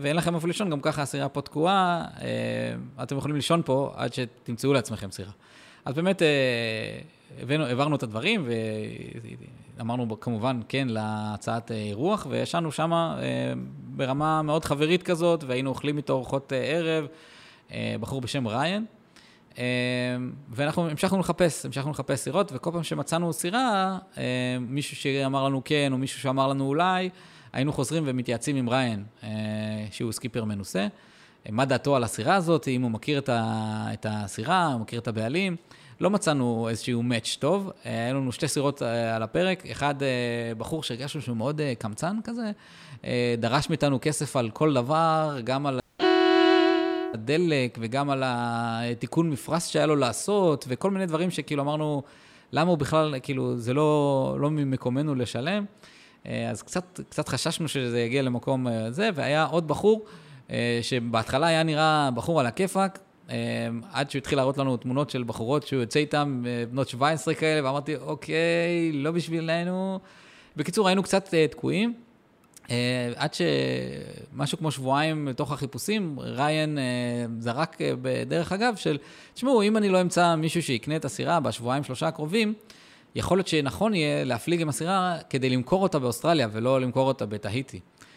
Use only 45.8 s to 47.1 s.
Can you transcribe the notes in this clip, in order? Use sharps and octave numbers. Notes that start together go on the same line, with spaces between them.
E4 F#4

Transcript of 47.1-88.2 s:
הדלק וגם על התיקון מפרש שהיה לו לעשות, וכל מיני דברים שכאילו אמרנו, למה הוא בכלל, כאילו, זה לא, לא ממקומנו לשלם. אה, אז קצת, קצת חששנו שזה יגיע למקום אה, זה, והיה עוד בחור, אה, שבהתחלה היה נראה בחור על הכיפאק, אה, עד שהוא התחיל להראות לנו תמונות של בחורות שהוא יוצא איתן, אה, בנות 17 כאלה, ואמרתי, אוקיי, לא בשבילנו. בקיצור, היינו קצת אה, תקועים. אה, עד שמשהו כמו שבועיים לתוך החיפושים, ריין אה, זרק אה, בדרך אגב של, תשמעו, אם אני לא אמצא מישהו שיקנה את הסירה בשבועיים שלושה הקרובים, יכול להיות שנכון יהיה להפליג עם הסירה כדי למכור אותה באוסטרליה ולא למכור אותה בתהיטי.